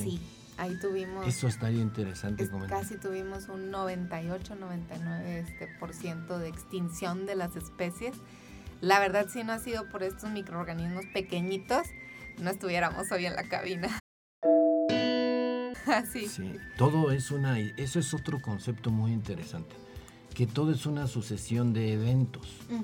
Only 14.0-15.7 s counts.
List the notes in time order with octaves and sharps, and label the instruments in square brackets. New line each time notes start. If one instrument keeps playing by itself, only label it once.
[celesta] D#4 B4 E5
[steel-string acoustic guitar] B3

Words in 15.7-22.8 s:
Así. Sí, todo es una, eso es otro concepto muy interesante, que todo es una sucesión de eventos,